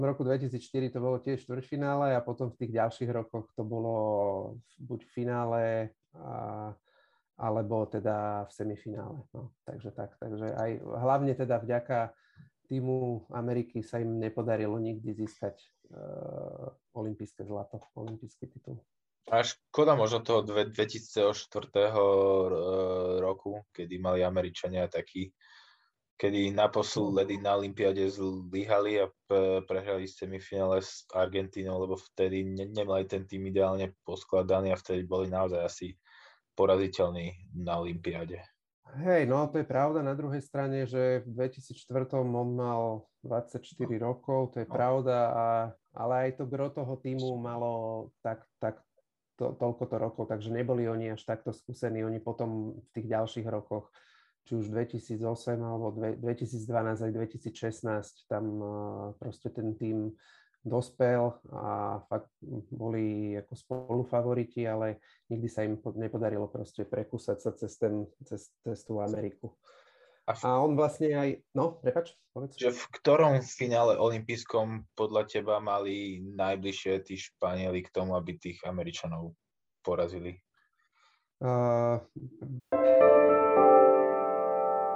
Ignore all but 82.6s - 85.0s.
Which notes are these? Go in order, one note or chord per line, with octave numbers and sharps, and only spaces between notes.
D4 C5 E5
A4 D5
D4
A4
D4 G4 C5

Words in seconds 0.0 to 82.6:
roku 2004 to bolo tiež štvrťfinále a potom v tých ďalších rokoch to bolo buď v finále a, alebo teda v semifinále. No, takže tak, takže aj hlavne teda vďaka týmu Ameriky sa im nepodarilo nikdy získať uh, olympijské zlato, olympijský titul. A škoda možno toho 2004 roku, kedy mali Američania taký kedy naposledy na Olympiade zlyhali a prehrali semifinále s Argentínou, lebo vtedy ne- nemali ten tým ideálne poskladaný a vtedy boli naozaj asi poraziteľní na Olympiáde. Hej, no to je pravda. Na druhej strane, že v 2004 on mal 24 rokov, to je no. pravda, a, ale aj to gro toho týmu malo tak, tak to, toľko to rokov, takže neboli oni až takto skúsení. Oni potom v tých ďalších rokoch či už 2008 alebo 2012 aj 2016, tam proste ten tým dospel a fakt boli ako spolufavoriti, ale nikdy sa im nepodarilo proste prekúsať sa cez, ten, cez, cez tú Ameriku. A, v... a on vlastne aj, no, prepač, povedz. Že v ktorom finále olympijskom podľa teba mali najbližšie tí Španieli k tomu, aby tých Američanov porazili? Uh,